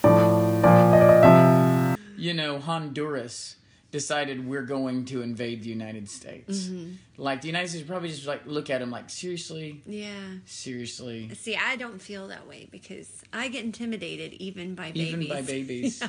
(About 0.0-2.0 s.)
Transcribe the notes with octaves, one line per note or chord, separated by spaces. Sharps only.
A2 F3 D5
A#2 F3 D5
D#5
D5
D#5
C3 F3 E5